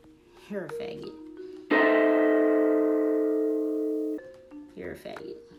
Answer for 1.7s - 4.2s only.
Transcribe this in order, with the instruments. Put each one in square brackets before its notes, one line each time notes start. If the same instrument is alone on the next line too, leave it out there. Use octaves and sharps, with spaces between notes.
[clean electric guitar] D#4 A4 C5 D#5 E5 A#5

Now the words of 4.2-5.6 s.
You're a faggot.